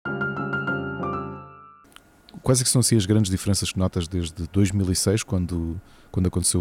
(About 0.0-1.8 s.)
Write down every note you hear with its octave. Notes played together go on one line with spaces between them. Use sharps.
C#2 C#3 G3 F6
F6
C#2 C#3 G3 E6
F6
F2 C#3 G3 F6
F2 C#3 G3 D6
E6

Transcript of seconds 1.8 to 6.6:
Quais é que são assim, as grandes diferenças que notas desde 2006, quando, quando aconteceu